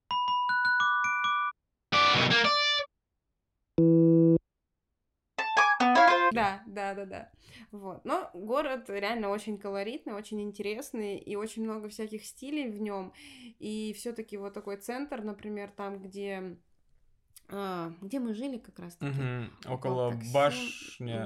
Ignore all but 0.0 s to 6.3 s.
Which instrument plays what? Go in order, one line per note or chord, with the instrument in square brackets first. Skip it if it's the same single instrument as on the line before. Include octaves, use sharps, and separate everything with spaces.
[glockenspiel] B5
B5
F#6
F#6
D6
D7
D6
[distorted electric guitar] B3 D5
C2 B2
A#3
D5
[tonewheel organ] E3
[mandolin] A5
G#5 D6
B3
E4 C#5 F5
F4 C5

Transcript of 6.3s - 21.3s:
Да, да, да, да. Вот. Но город реально очень колоритный, очень интересный, и очень много всяких стилей в нем. И все-таки вот такой центр, например, там, где. А, где мы жили как раз таки. Мгм. Около Около такси- башни.